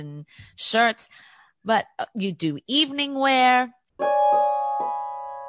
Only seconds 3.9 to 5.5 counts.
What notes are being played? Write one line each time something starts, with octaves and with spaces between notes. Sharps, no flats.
C#5 D5 G#5 C#6
F5 D#6
B5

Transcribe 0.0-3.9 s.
and shirts, but uh, you do evening wear.